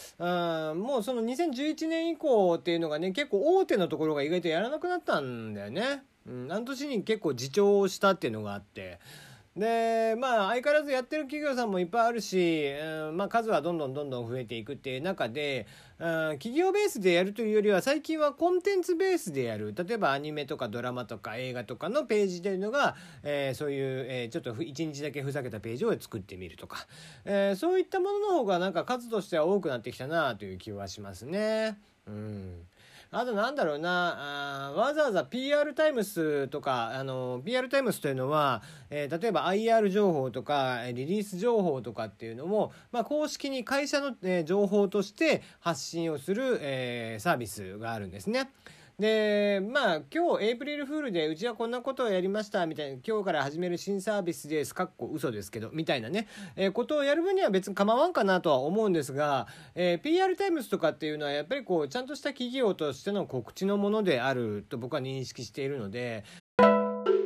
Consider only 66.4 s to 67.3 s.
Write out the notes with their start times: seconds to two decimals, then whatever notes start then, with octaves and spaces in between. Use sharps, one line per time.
66.59 G#3 B4 D5 E5
67.06 F#4 G4 A4